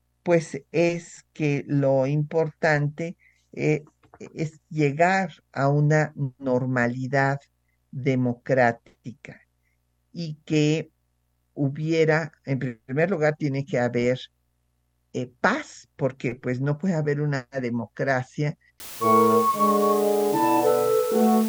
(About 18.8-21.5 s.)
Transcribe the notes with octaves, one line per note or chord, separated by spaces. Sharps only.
A2 A#4 C#6
D3 G#3 D#5
B2 D3 E4 A5
A4 B4
A3 F#4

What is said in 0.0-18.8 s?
pues es que lo importante eh, es llegar a una normalidad democrática y que hubiera, en primer lugar, tiene que haber eh, paz, porque pues no puede haber una democracia